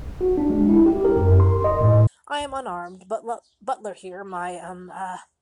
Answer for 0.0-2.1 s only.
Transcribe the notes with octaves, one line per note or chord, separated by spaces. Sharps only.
F#4
D4
G#3
E4
G4
A#4
F#2
C6
D#5
A2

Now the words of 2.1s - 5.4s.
I am unarmed, but L- Butler here, my, um, uh,